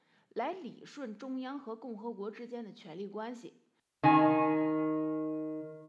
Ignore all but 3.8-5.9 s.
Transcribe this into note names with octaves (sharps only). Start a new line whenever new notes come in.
D#3 G#5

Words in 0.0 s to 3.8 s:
来理顺中央和共和国之间的权力关系。